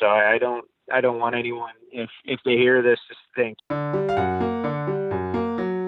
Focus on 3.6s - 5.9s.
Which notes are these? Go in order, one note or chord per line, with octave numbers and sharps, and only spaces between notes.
D3
G3
F5
F#2 F#5
A#3
D3
G3
F#2
A#3
F#3